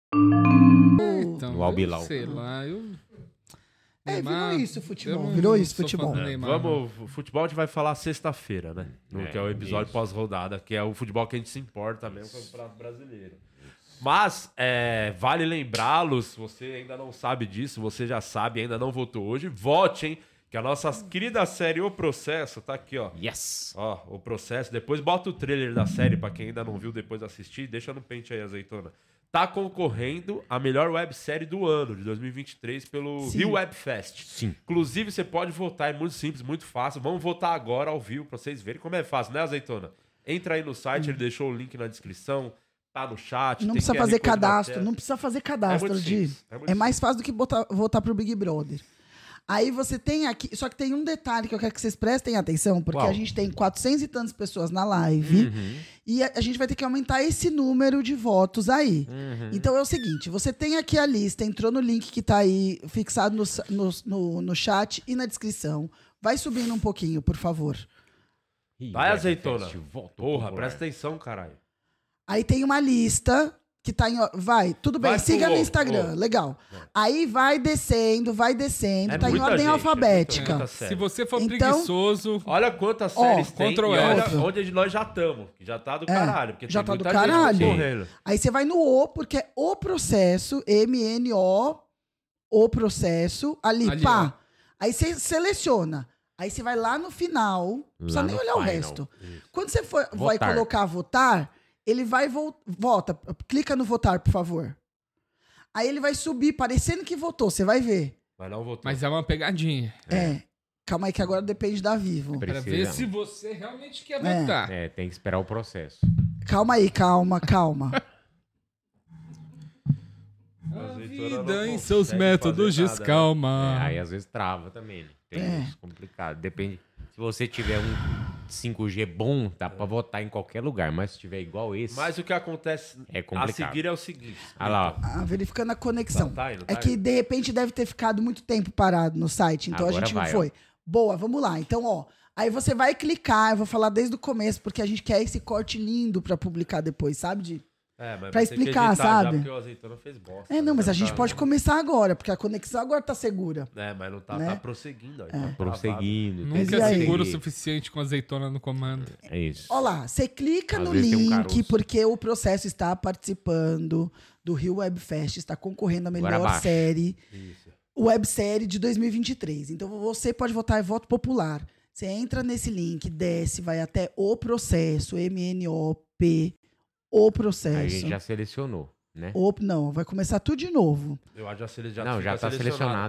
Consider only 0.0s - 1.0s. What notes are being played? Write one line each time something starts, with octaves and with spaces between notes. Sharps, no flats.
A2 D4
F3
C4
A2 C#4
F3